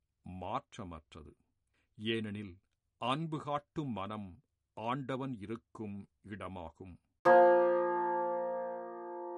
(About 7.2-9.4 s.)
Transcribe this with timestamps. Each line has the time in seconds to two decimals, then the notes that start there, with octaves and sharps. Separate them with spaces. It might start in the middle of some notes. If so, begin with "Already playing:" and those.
7.25 F3 A#3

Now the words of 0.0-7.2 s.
மாற்றமற்றது. ஏனெனில் அன்பு காட்டும் மனம் ஆண்டவன் இருக்கும் இடமாகும்.